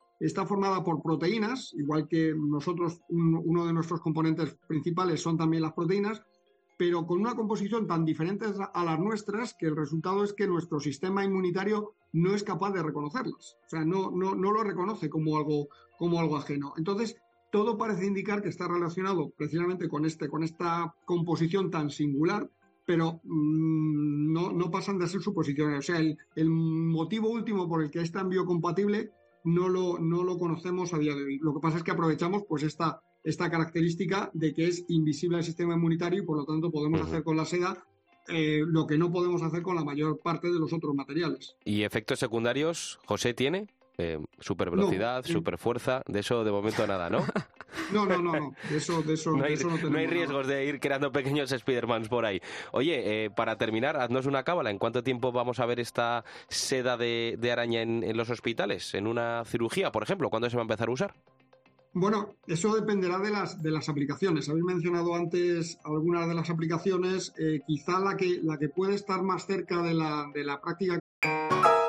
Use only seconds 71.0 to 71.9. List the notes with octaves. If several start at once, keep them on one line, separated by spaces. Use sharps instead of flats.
D#3 D7
D2 F#3 C#6
A#4 E5 G#5 D#6 E6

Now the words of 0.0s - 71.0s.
está formada por proteínas, igual que nosotros, un- uno de nuestros componentes principales son también las proteínas, pero con una composición tan diferente a las nuestras que el resultado es que nuestro sistema inmunitario no es capaz de reconocerlas. O sea, no, no, no lo reconoce como algo, como algo ajeno. Entonces, todo parece indicar que está relacionado precisamente con, este, con esta composición tan singular, pero mm, no, no pasan de ser suposiciones. O sea, el, el motivo último por el que es tan biocompatible no lo, no lo conocemos a día de hoy. Lo que pasa es que aprovechamos pues esta, esta característica de que es invisible al sistema inmunitario y por lo tanto podemos hacer con la seda eh, lo que no podemos hacer con la mayor parte de los otros materiales. ¿Y efectos secundarios, José, tiene? Eh, super velocidad, No, super fuerza, de eso de momento nada, ¿no? No, no, no, no. De eso, de eso, No hay, de eso no no tenemos hay nada. riesgos de ir creando pequeños Spidermans por ahí. Oye, eh, para terminar, haznos una cábala. ¿En cuánto tiempo vamos a ver esta seda de, de araña en, en los hospitales? ¿En una cirugía, por ejemplo? ¿Cuándo se va a empezar a usar? Bueno, eso dependerá de las, de las aplicaciones. Habéis mencionado antes algunas de las aplicaciones. Eh, quizá la que, la que puede estar más cerca de la, de la práctica